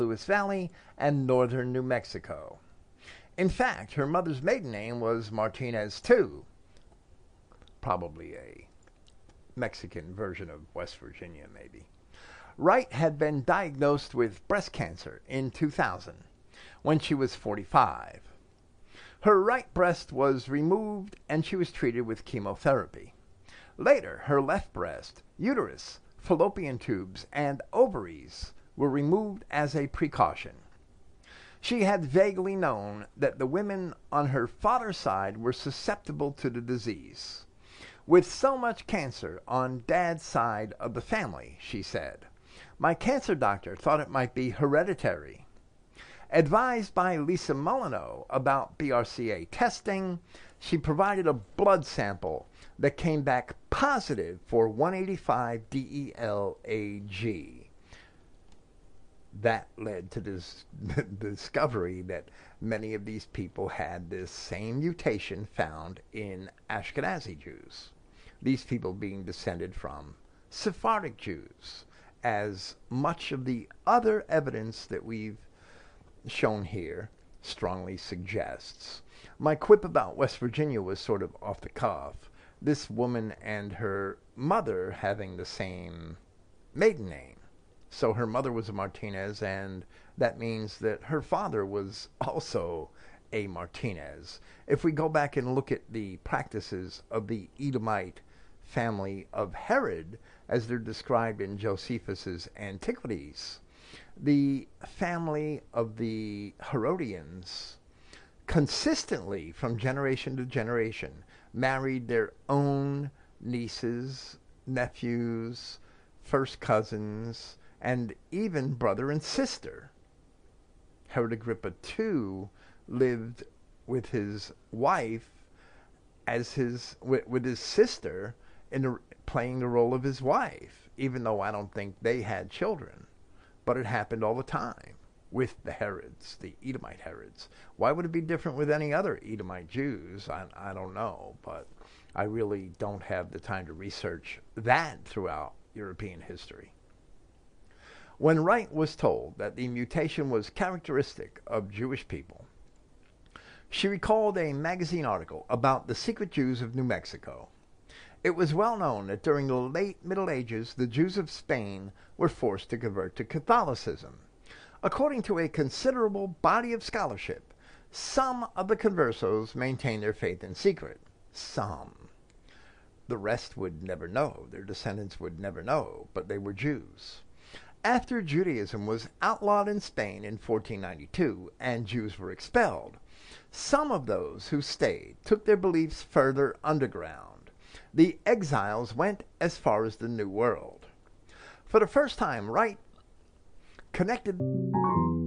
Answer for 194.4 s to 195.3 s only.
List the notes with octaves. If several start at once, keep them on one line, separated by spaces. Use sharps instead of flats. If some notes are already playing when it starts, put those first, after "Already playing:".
Already playing: C3 D5
F#3
F#3 G#5 A#5
C#6
A#5 C6
E2